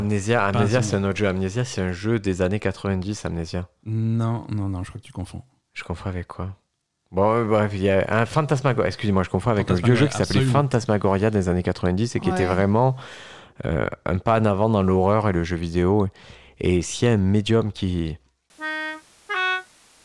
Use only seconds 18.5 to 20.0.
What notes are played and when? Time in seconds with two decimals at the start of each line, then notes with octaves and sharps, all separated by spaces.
18.61 D#4
19.30 G#4
19.34 F#4